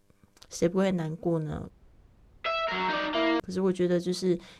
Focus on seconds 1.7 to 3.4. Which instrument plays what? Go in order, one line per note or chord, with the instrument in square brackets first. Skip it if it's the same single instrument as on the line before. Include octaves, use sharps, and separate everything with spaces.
[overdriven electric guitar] E5
F#3 A#4
D#4 D5
[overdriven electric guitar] A#3 [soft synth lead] E4